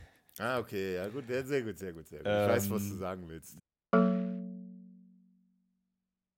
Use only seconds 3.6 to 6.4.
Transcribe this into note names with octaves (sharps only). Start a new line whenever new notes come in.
F#3 A#3 A4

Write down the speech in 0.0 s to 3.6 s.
Ah, okay, ja gut, sehr gut, sehr gut, sehr gut. Ich ähm, weiß, was du sagen willst.